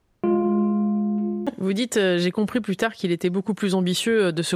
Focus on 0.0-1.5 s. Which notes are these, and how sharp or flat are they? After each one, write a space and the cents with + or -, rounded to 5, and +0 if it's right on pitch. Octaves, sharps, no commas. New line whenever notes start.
G#3 +5 F4 +0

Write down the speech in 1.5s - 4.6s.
Vous dites, euh, j'ai compris plus tard qu'il était beaucoup plus ambitieux euh, de se